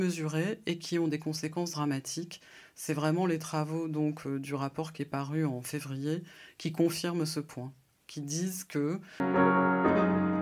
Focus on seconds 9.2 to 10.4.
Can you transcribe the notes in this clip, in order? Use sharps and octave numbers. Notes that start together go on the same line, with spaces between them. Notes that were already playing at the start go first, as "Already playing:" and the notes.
Already playing: C#3 F#3 C#4 A#4
C#3 F#3 C#4 A#4 C#5
F#2 C#3 G#3 D#4 G#4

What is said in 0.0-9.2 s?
mesurer et qui ont des conséquences dramatiques. C'est vraiment les travaux donc euh, du rapport qui est paru en février qui confirment ce point qui disent qu'il